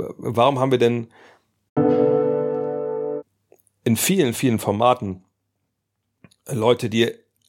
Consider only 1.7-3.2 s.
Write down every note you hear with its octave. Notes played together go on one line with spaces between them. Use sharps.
D3 B3 A4